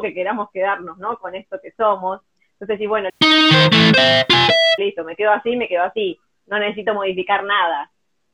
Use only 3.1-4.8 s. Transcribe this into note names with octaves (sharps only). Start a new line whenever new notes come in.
D#4
D#3 C5
E3 A3
C5 E5
F4 G#5
E5